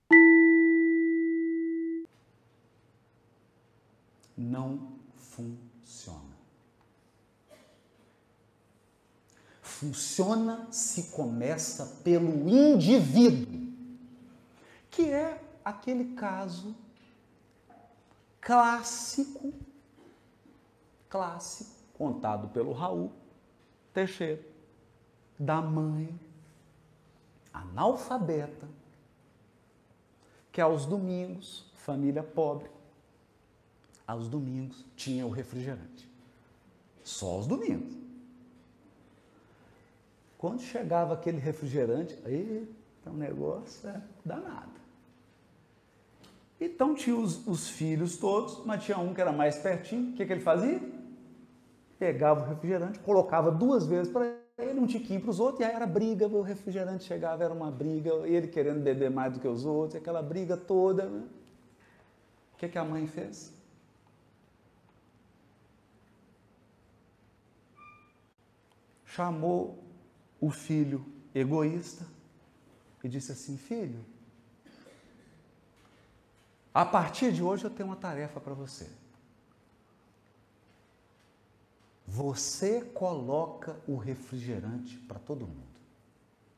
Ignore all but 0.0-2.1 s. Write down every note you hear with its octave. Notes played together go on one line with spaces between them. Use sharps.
E4 B6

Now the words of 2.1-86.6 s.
Não funciona. Funciona se começa pelo indivíduo, que é aquele caso clássico, clássico, contado pelo Raul Teixeira, da mãe analfabeta, que aos domingos, família pobre, aos domingos tinha o refrigerante. Só aos domingos. Quando chegava aquele refrigerante, aí tá um negócio é, danado. Então tinha os, os, filhos todos, mas tinha um que era mais pertinho. O que, que ele fazia? Pegava o refrigerante, colocava duas vezes para ele, um tiquinho para os outros, e aí era briga. O refrigerante chegava, era uma briga, ele querendo beber mais do que os outros, aquela briga toda. Né? O que, que a mãe fez? Chamou o filho egoísta e disse assim: Filho, a partir de hoje eu tenho uma tarefa para você. Você coloca o refrigerante para todo mundo.